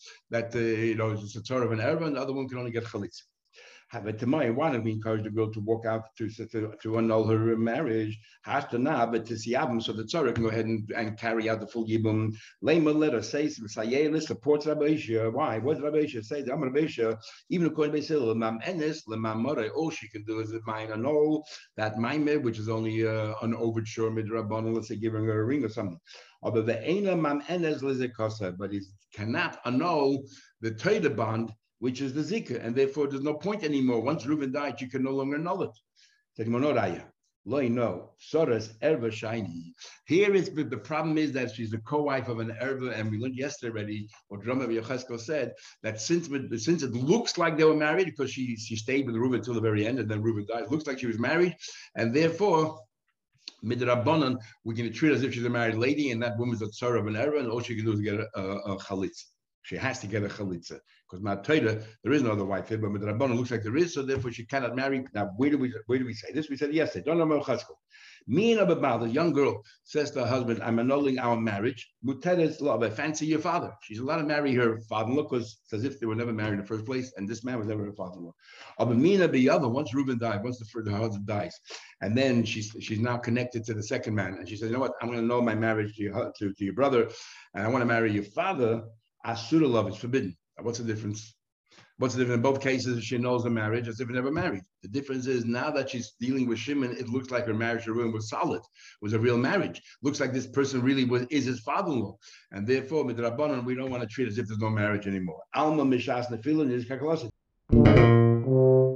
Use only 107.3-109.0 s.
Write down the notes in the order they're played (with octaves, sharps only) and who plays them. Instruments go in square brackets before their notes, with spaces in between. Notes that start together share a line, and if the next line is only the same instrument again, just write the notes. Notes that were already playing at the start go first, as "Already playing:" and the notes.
[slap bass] A#2 [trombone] D3
[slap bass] G#2
A#2
[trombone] C3